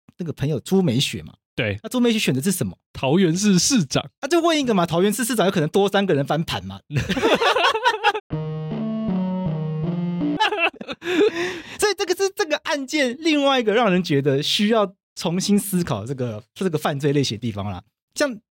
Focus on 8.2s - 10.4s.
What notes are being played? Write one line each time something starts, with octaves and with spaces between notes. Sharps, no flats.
D#3
A3
F#3
D#3
F3
D4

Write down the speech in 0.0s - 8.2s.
那个朋友朱美雪嘛？对，那朱美雪选的是什么？桃园市市长。他、啊、就问一个嘛，桃园市市长有可能多三个人翻盘嘛？